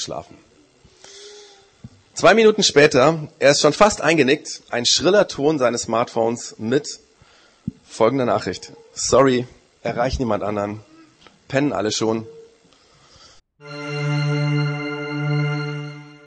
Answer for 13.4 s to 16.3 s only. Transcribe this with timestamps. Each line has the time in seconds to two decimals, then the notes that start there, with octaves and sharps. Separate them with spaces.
13.59 D3 F6 C7